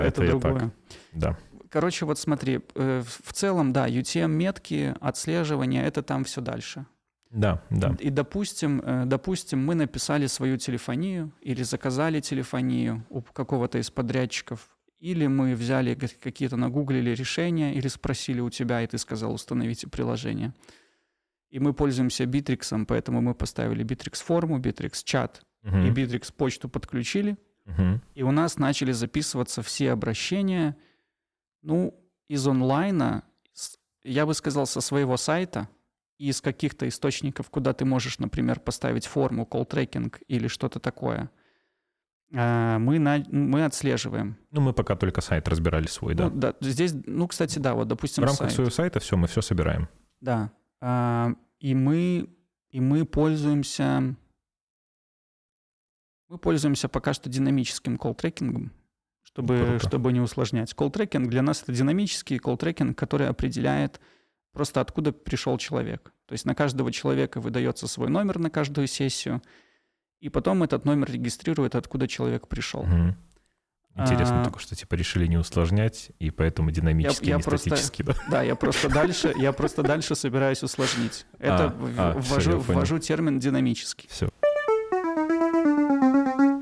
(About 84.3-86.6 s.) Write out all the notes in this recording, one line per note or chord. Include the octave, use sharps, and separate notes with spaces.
D5
D5
A4
F#4
E4
D#4
E4
E4
E4
D4
D4
C#4
C4
C#4
C4
C#4